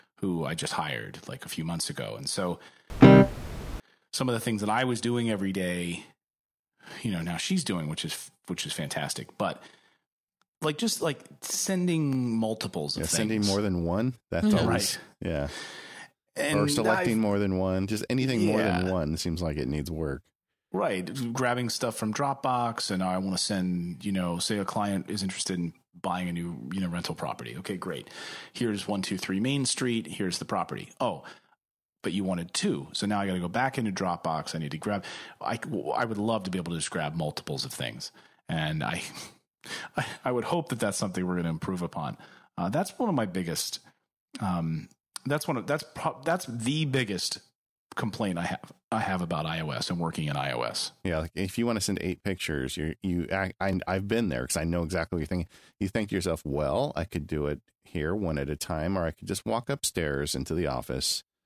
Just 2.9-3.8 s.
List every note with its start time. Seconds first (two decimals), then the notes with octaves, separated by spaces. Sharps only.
3.02 C3 D#3 G3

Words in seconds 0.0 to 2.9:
who i just hired like a few months ago and so